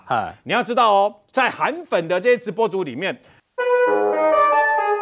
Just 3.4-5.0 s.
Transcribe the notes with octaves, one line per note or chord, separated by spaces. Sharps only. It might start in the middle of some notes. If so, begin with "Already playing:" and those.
B4
G#2
D#4
D5
A5
G#4